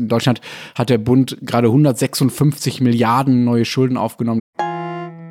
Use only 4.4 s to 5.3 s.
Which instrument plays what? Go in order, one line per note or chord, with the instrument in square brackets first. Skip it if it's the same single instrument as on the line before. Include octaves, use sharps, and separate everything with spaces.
[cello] E3 [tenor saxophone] F4 [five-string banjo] G#5